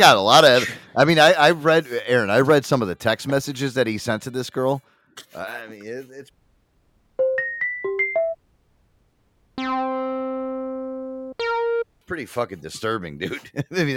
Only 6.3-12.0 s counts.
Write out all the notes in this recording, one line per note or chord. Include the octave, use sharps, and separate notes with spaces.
C5
A#6
B6
G4
C7
E5
C4
A#4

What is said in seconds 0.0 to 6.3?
got. A lot of. I mean, I I read Aaron. I read some of the text messages that he sent to this girl. I mean, it, it's